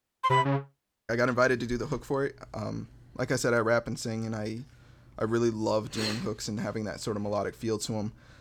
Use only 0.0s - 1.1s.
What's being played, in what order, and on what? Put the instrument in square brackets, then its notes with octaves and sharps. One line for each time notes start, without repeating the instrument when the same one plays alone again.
[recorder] C6
[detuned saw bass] C3 [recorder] B5
[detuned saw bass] C#3